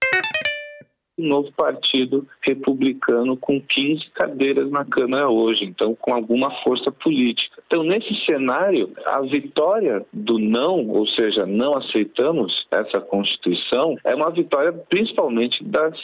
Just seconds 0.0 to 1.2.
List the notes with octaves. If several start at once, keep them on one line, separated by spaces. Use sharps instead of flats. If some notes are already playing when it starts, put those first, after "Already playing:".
C5
F#4
A5
D#5
D5